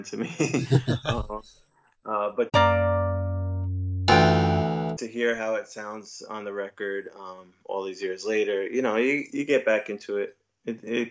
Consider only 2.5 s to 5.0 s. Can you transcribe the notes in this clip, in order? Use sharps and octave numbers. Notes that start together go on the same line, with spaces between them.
F#2 A#3 D5 A#5
D2 E3 F4 G5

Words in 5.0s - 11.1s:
to hear how it sounds on the record um, all these years later, you know, you, you get back into it. It, it